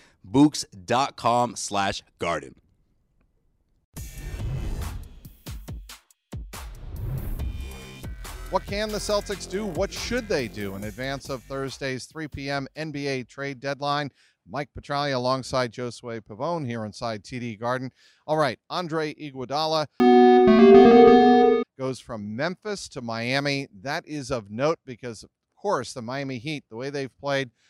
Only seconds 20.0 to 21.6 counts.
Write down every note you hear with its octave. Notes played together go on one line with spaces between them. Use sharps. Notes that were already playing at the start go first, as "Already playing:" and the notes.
Already playing: B3 F#4
A3
A#3 G4
B3 A4
A#3 A#4
B3 A4
B3 G#4
A#4
A4